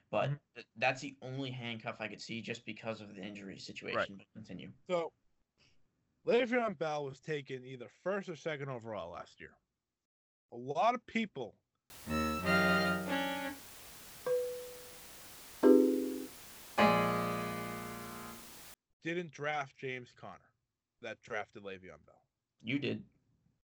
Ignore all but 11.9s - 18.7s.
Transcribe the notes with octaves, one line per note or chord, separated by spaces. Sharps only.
D#2 E6
F#2 E3 G4 D#5 F5 F6
C#4 D4
B4
C4 D#4 F4 G4 G#4 B4
A#1 G#3 D5 G#5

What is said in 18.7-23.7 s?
didn't draft James Conner that drafted Le'Veon Bell. You did.